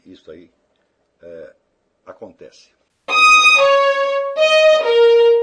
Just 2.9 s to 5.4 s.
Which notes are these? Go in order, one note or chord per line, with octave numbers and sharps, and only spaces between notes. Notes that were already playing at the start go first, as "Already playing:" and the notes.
D#6
C#5
D#5
A#4